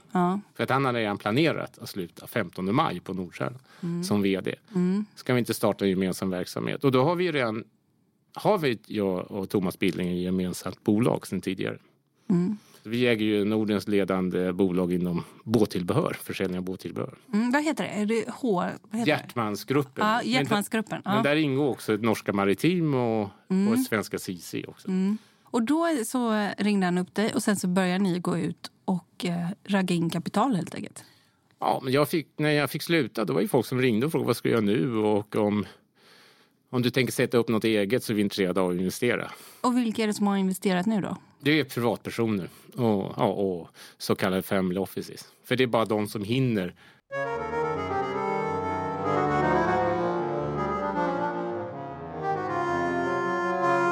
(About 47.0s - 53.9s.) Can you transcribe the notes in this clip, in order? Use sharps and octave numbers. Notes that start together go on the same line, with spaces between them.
C#3 C#5
A#4
D#2
A4
D#3 A#4
A4
F#2
G#4
C3 G4
G#4
G3
A4
D#3
F#2
D#3
G2
D3 G#4
F#4
D2
F#4
F3 D#4
E4
G#2
F#4
F3
A#2
D3
D2
G3 G#4
G#4
G3
D4
F3 D4
C#4
A#2
D4
F3
G#2
C#3
E2
D#3
G4
G#2
F#4
C#3 F4
F2
C3
F#3
F#3
F#3
C#3 F4